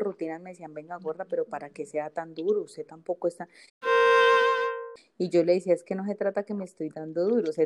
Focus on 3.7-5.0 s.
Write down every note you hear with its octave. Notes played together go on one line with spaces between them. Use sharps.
A#4 C5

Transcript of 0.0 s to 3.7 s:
rutinas, me decían, venga gorda, pero para que sea tan duro, usted tampoco está.